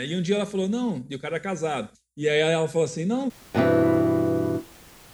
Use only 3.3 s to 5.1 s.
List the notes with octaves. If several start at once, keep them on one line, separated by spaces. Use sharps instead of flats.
G2 B2 E3 C4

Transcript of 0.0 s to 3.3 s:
E um dia ela falou, não, e o cara é casado. E aí ela falou assim, não,